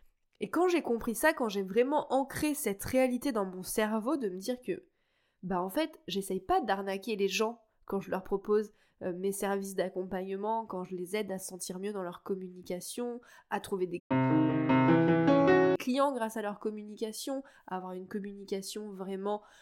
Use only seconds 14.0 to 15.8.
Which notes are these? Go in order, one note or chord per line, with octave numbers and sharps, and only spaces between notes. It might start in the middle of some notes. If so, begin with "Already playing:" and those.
C3
D#3
D#3
C3
E3
E3
C#4
F#4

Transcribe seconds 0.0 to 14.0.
Et quand j'ai compris ça, quand j'ai vraiment ancré cette réalité dans mon cerveau, de me dire que bah en fait, j'essaye pas d'arnaquer les gens quand je leur propose euh, mes services d'accompagnement, quand je les aide à se sentir mieux dans leur communication, à trouver des